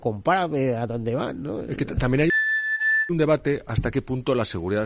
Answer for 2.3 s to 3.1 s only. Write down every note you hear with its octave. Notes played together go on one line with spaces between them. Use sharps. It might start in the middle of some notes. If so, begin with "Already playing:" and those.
Already playing: A6
A6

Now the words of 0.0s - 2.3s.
comparable a dónde van, ¿no? Es que también hay